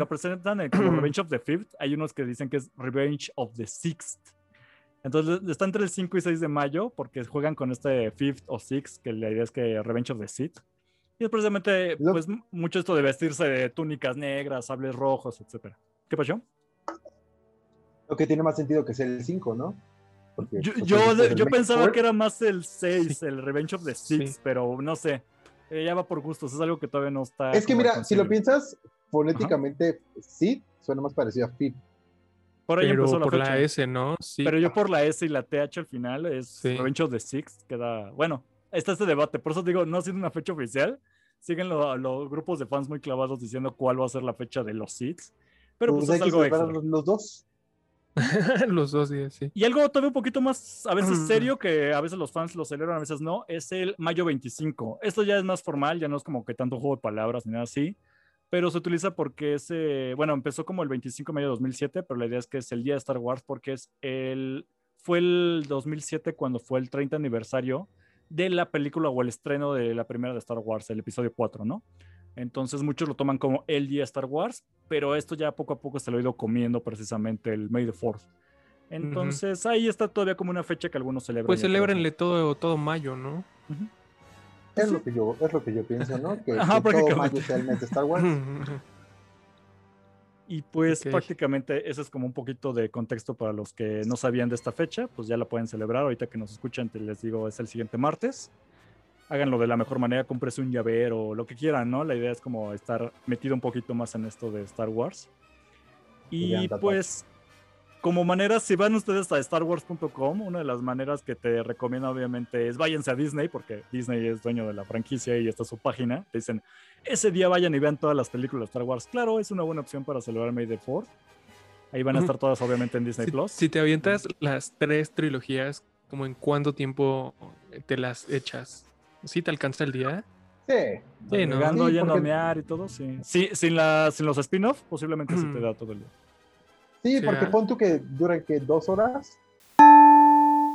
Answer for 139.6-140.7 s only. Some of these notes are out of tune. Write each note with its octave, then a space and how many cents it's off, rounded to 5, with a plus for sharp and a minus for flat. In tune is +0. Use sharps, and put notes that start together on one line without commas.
D4 +0 A5 +0